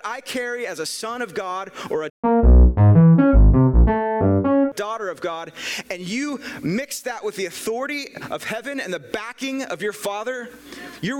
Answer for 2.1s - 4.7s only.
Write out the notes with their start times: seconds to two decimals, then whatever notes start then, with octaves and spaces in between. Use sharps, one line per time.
2.24 A#3
2.43 B1
2.77 G#2
2.95 E3
3.18 C#4
3.33 G#1
3.53 C3
3.74 A#1
3.87 A3
4.21 G2
4.44 C#4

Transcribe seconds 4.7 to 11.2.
daughter of God, and you mix that with the authority of heaven and the backing of your Father, you're